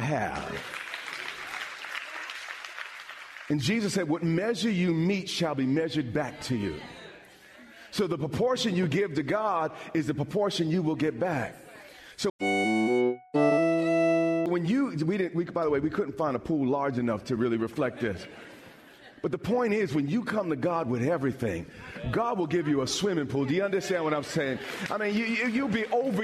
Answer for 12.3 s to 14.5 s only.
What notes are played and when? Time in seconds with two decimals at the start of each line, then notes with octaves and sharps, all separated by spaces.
12.41 G2 F#5
12.65 A2
12.88 B2
13.34 D3 E5
13.51 D3
13.58 E3
13.81 E5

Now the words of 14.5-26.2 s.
when you, we didn't, we, by the way, we couldn't find a pool large enough to really reflect this. But the point is, when you come to God with everything, God will give you a swimming pool. Do you understand what I'm saying? I mean, you, you, you'll be over